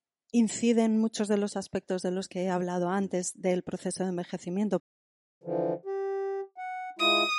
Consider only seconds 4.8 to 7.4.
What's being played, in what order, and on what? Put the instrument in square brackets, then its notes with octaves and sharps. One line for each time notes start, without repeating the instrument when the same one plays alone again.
[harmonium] D3 E3 F3
G4
F#5
[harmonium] G#3 E4 F4 [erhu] D#6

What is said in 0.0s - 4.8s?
inciden muchos de los aspectos de los que he hablado antes del proceso de envejecimiento,